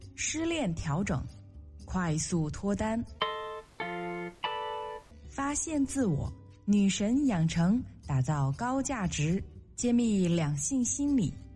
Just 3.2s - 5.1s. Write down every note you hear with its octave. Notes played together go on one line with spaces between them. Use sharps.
A4 D#5 C6
F3 F4 A4
A4 B4 D5 A5 B5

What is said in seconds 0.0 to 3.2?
失恋调整，快速脱单，